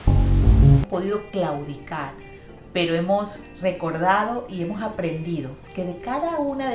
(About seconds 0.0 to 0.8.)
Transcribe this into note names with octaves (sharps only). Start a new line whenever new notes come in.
F#1
A1
C#3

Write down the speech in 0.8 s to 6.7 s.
podido claudicar, pero hemos recordado y hemos aprendido que de cada una de